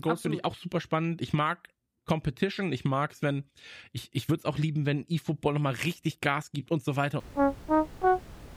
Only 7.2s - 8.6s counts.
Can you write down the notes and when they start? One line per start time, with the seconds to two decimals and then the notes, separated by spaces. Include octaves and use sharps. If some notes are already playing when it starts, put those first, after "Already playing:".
7.37 C#4
7.70 D#4
8.03 F#4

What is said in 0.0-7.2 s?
Gold finde ich auch super spannend. Ich mag Competition. Ich mag es, wenn, ich, ich würde es auch lieben, wenn eFootball nochmal richtig Gas gibt und so weiter